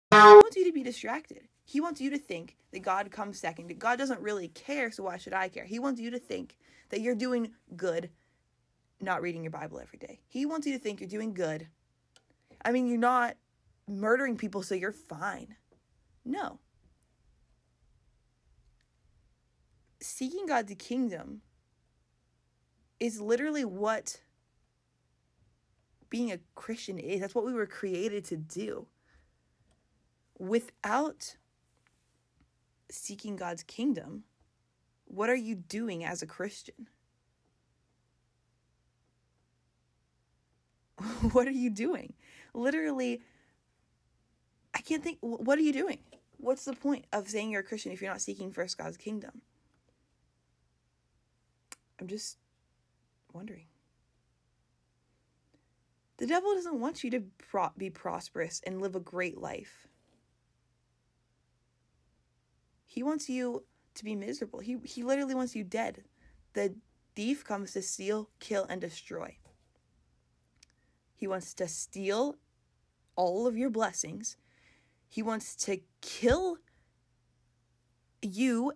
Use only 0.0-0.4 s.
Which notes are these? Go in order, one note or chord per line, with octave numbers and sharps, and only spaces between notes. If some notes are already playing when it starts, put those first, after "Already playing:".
G#3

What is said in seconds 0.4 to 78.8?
wants you to be distracted. He wants you to think that God comes second. That God doesn't really care, so why should I care? He wants you to think that you're doing good not reading your Bible every day. He wants you to think you're doing good. I mean, you're not murdering people, so you're fine. No. Seeking God's kingdom is literally what being a Christian is. That's what we were created to do. Without seeking God's kingdom, what are you doing as a Christian? what are you doing? Literally, I can't think. What are you doing? What's the point of saying you're a Christian if you're not seeking first God's kingdom? I'm just wondering. The devil doesn't want you to be prosperous and live a great life. He wants you to be miserable. He he literally wants you dead. The thief comes to steal, kill and destroy. He wants to steal all of your blessings. He wants to kill you